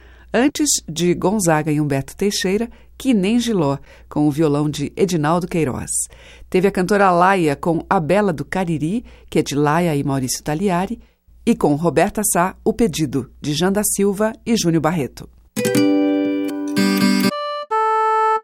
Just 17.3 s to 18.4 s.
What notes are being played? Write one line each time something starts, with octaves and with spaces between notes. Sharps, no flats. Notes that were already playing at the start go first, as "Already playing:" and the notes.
D5
A4